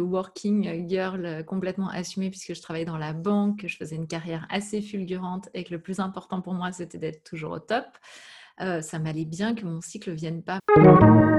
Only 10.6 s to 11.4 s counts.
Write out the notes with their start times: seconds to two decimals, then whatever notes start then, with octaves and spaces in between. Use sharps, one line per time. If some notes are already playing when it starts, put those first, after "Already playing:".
10.69 G#4
10.76 D#3
10.81 F#3 F#4
11.01 A2 D#4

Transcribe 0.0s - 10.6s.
working girl complètement assumée, puisque je travaillais dans la banque, je faisais une carrière assez fulgurante et que le plus important pour moi, c'était d'être toujours au top, euh, ça m'allait bien que mon cycle vienne pas